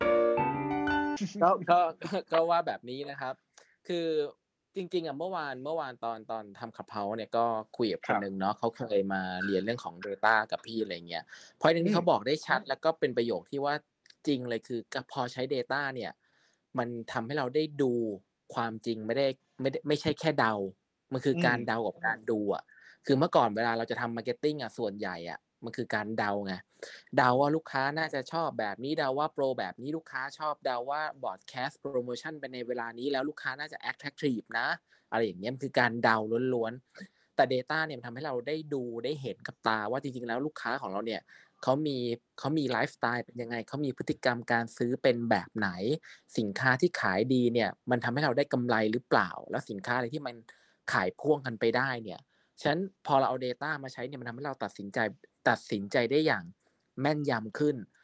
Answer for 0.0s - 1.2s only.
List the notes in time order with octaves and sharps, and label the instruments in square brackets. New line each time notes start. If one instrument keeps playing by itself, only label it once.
[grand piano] A#3 D4 F4 [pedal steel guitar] A#4 C#5 D6
[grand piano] C#3 [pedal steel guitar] B3 G4 A5
[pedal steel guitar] D4 G4
[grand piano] F#5
A5 F#6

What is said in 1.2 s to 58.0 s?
ก็ก็ก็ก็ว่าแบบนี้นะครับคือจริงๆอะเมื่อวานเมื่อวานตอนตอนทำขับเฮาเนี่ยก็ คุยกับคนหนึ่งเนาะเขาเคยมาเรียนเรื่องของ Data กับพี่อะไรเงี้ย พอยนึงที่เขาบอกได้ชัด แล้วก็เป็นประโยคที่ว่าจริงเลยคือ พอใช้ Data เนี่ย มันทำให้เราได้ดูความจริงไม่ได้ไม่ได้ไม่ใช่แค่เดามันคือการอืมเดากับการดูอะ คือเมื่อก่อนเวลาเราจะทำ marketing อะส่วนใหญ่อะมันคือการเดาไง เดาว่าลูกค้าน่าจะชอบแบบนี้เดาว่าโปรแบบนี้ลูกค้าชอบเดาว่า broadcast โปรโมชั่นไปในเวลานี้แล้วลูกค้าน่าจะ attractive นะ อะไรอย่างเงี้ยมันคือการเดา ล้วนๆ แต่ Data เนี่ยมันทำให้เราได้ดูได้เห็นกับตาว่าจริงๆแล้วลูกค้าของเราเนี่ย เขามีเขามีไลฟ์สไตล์เป็นยังไงเขามีพฤติกรรมการซื้อเป็นแบบไหนสินค้าที่ขายดีเนี่ยมันทำให้เราได้กำไรหรือเปล่า แล้วสินค้าอะไรที่มันขายพ่วงกันไปได้เนี่ย ฉะนั้นพอเราเอา Data มาใช้เนี่ยมันทำให้เราตัดสินใจ ตัดสินใจได้อย่างแม่นยำขึ้น